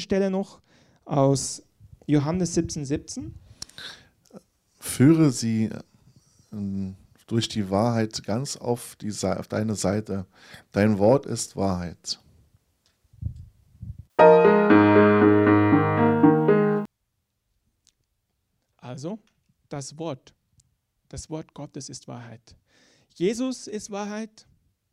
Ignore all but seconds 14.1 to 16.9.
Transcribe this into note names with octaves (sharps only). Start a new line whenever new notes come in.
F3 A#4 D#5
G#3
G#2
G#3
G#2
G#2
D#3
A#3
D#3
G#3